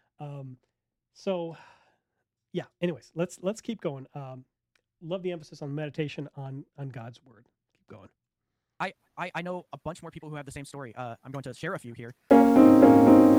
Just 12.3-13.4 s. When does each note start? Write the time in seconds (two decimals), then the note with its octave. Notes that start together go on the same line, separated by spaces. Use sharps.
12.31 A#3 C#4
12.56 C4 D#4
12.82 A#3 C#4
13.06 C4 D#4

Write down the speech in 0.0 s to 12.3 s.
Um, so yeah. Anyways, let's let's keep going. Um, love the emphasis on meditation on on God's word. Keep going. I, I, I know a bunch more people who have the same story. Uh, I'm going to share a few here.